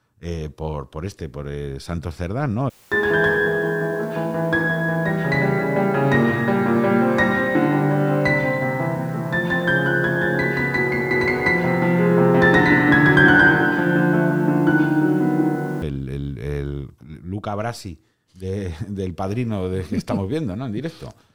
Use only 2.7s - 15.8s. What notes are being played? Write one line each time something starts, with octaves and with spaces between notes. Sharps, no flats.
G#3 A6
G#6
E3 G6
E3 G#6
E3
E3
E3
A3
E3
E3
E3 G#6
E3
E3
G3 A#6
C#3
B6
G3
C#3
G3
C#3
A#2 A#6
A#2
G3
A#2
G3
C4
G3 A#6
C4
D3
G3
G3
C4
C3 B6
C4
C3
E3
C3
A3
F3 A6
C4 A6
C#3 G6
F3 F#6
A3 G#6
C#3 A6
B2 B6
B3 B6
B2 B6
B2 C7
B2 B6
B6
B3 C7
F3 B6
C3
F3
G#3
C3
C3
A6
D3 A#6
B6
D3
D3 G#6
F#3 G#6
G6
D3 F#6
D3 G6
D3
F3
D3
A3
F3
D3
D#3 F#6
D#3
F#3
B3
D#3
F#3